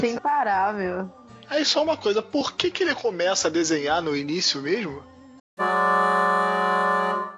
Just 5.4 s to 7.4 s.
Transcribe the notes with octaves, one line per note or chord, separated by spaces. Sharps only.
F#3 G#3 D5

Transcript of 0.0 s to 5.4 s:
Sem parar, meu. Aí só uma coisa, por que, que ele começa a desenhar no início mesmo?